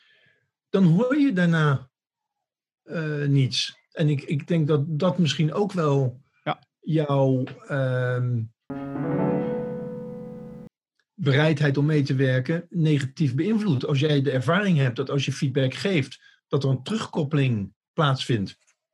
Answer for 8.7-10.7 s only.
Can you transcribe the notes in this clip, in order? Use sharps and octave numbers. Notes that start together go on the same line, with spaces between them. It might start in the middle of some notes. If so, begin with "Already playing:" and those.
Already playing: C#3
D3
E3
F#3
A3
B3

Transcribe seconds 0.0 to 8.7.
Dan hoor je daarna uh, niets. En ik, ik denk dat dat misschien ook wel ja. jouw uh,